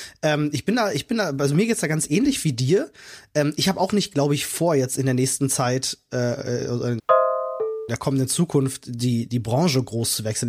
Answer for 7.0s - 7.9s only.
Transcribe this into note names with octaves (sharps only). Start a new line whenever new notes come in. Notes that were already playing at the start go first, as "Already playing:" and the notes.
C5 D#5 E5 C6 D#6
A4